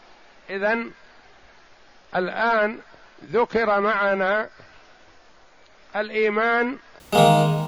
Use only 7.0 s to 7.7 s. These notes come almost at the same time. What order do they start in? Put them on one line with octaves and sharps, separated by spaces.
G#3 A#3 D#3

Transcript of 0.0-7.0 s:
اذا الآن ذكر معنا الإيمان